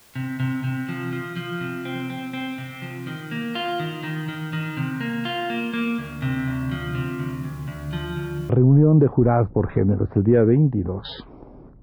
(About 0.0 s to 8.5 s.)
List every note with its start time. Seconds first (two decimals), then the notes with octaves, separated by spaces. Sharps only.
0.15 C3
0.40 C3
0.64 C3
0.89 F3
1.13 F3
1.36 F3
1.61 C3
1.85 C4
2.10 C4
2.33 C4
2.58 C3
2.82 F3
3.07 D#3
3.31 A#3
3.55 F4
3.80 D#3
4.03 D#3
4.29 D#3
4.53 D#3
4.77 C3
5.01 A#3
5.25 F4
5.50 A#3
5.73 A#3
5.99 D2
6.22 C3
6.47 D2
6.72 F3
6.95 C3
7.19 D2
7.44 D2
7.68 D2
7.93 F3
8.17 D2